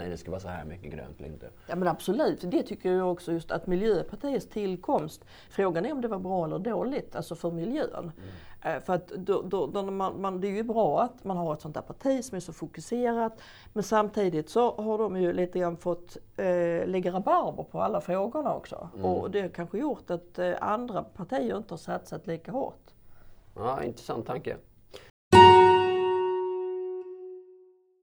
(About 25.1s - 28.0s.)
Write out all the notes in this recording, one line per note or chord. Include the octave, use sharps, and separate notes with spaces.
F#4 A#5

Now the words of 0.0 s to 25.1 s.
Nej, det ska vara så här mycket grönt eller inte. Ja men absolut, det tycker jag också just att Miljöpartiets tillkomst. Frågan är om det var bra eller dåligt, alltså för miljön. Mm. För att då, då, då man, man, det är ju bra att man har ett sånt där parti som är så fokuserat. Men samtidigt så har de ju lite grann fått eh, lägga rabarber på alla frågorna också. Mm. Och det har kanske gjort att eh, andra partier inte har satsat lika hårt. Ja, intressant tanke.